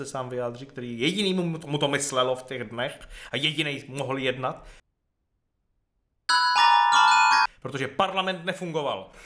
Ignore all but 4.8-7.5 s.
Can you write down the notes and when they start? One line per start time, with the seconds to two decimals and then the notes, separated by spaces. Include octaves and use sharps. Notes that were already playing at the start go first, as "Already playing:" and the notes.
6.29 B5 E6 F#6 G#6
6.56 G#5 A#5 D6 A6 A#6
6.92 A5 B5 C#6 D6 F6
7.08 F#6 D#7
7.31 C#6 G6 G#6 A#6